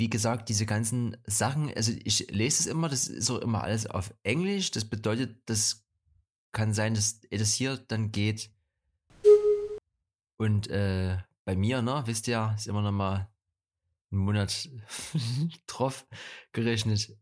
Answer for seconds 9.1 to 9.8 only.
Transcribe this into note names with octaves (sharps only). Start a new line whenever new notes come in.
G#4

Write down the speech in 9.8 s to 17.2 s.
Und äh, bei mir, ne, wisst ihr, ist immer noch mal einen Monat drauf gerechnet.